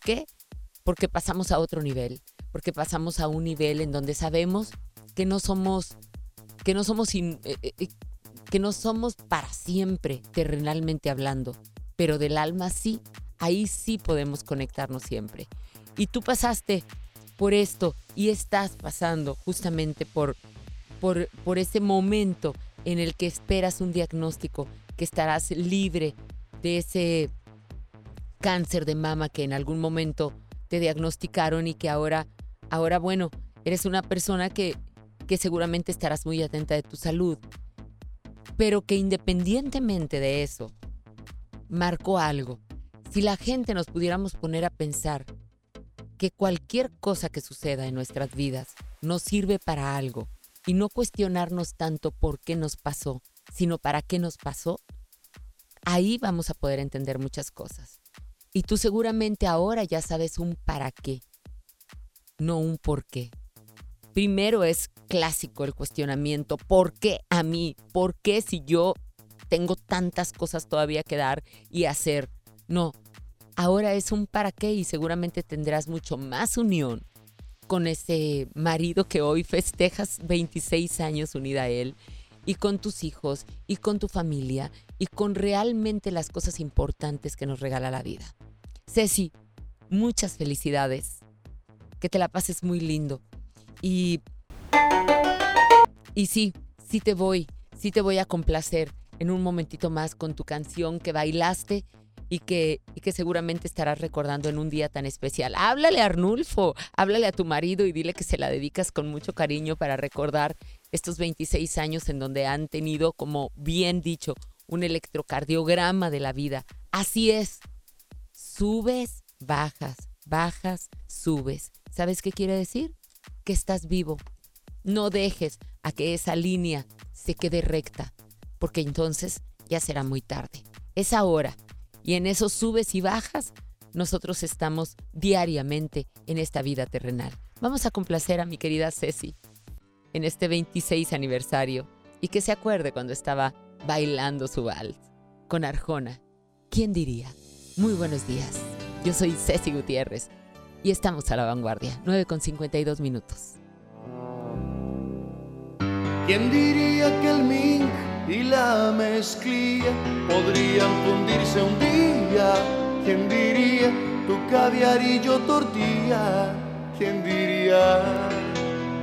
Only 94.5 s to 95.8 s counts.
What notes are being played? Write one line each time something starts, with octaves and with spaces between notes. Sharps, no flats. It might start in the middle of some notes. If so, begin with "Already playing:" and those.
D4
F#3
D4
F#4
G4
A#5
A#4